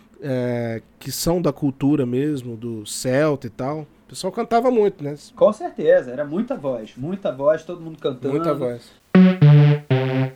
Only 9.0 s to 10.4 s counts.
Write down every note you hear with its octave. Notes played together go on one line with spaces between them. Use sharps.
F#3
D3
C3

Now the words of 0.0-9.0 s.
é, que são da cultura mesmo, do celta e tal. O pessoal cantava muito, né? Com certeza, era muita voz, muita voz, todo mundo cantando. Muita voz.